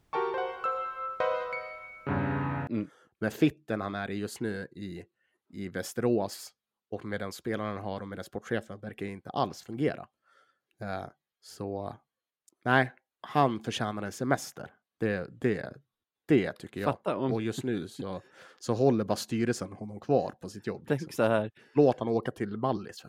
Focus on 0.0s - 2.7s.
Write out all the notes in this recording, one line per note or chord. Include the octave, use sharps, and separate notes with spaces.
F#4 G4 A#4 G5 A5 C#6
C5 F#5
C5 E6
B4 C5 D#5 F#5
C#7
E2 G2 C#3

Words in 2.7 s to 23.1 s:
Mm. Men fitten han är i just nu i, i Västerås och med den spelaren han har och med den sportchefen verkar inte alls fungera. Eh, så nej, han förtjänar en semester. Det, det, det tycker jag. Om- Och just nu så, så håller bara styrelsen honom kvar på sitt jobb. tänk liksom. så här. Låt han åka till Mallis.